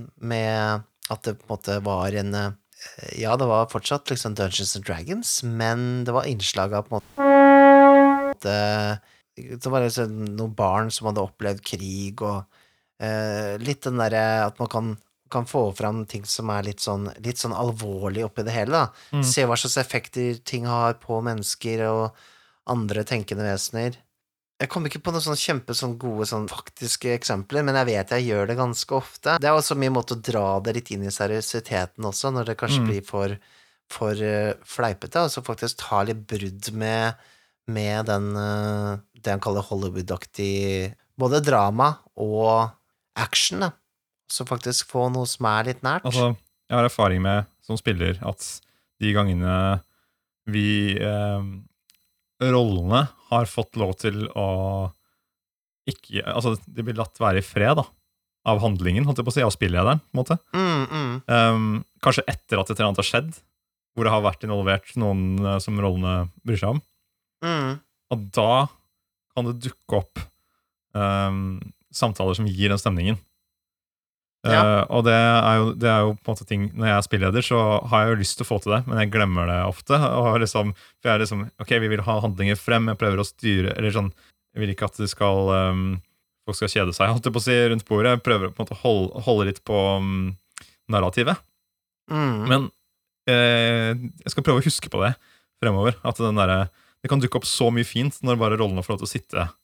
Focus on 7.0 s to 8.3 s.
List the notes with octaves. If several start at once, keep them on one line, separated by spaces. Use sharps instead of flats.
C#4